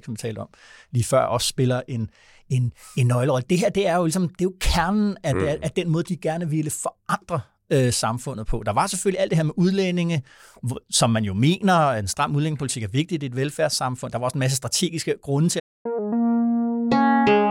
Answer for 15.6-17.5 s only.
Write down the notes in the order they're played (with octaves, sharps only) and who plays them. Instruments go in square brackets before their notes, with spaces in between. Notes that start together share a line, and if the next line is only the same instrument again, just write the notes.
[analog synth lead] A#3
G#3
A#3
[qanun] C#4
[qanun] G#3 [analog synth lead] G#4